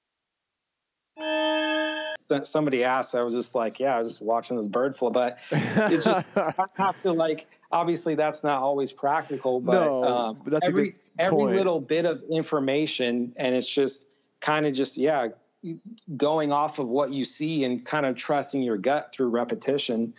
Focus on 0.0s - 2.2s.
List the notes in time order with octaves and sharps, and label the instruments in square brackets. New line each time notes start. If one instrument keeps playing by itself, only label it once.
[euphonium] D#4 [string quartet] A5 G6 G#6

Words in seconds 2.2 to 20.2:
somebody asked, I was just like, yeah, I was just watching this bird fly. But it's just I have to like obviously that's not always practical, but, no, um, that's every every little bit of information, and it's just kind of just yeah, going off of what you see and kind of trusting your gut through repetition.